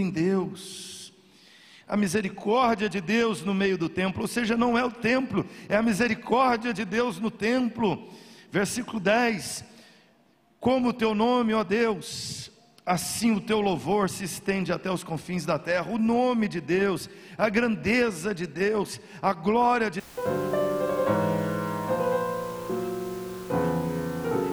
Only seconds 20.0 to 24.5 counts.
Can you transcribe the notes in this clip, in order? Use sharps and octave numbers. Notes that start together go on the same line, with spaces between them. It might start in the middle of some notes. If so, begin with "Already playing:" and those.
B4
G2 D3 F#3 C5
D5
C5
C#5
C5
G#2 E3 C#5
A#2 F3 C5
B4
C5
A#2 F#3
E2 C#3 F3 B4
A#4
C#3 F#3 A4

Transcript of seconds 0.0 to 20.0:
em Deus. A misericórdia de Deus no meio do templo, ou seja, não é o templo, é a misericórdia de Deus no templo. Versículo 10: Como o teu nome, ó Deus, assim o teu louvor se estende até os confins da terra. O nome de Deus, a grandeza de Deus, a glória de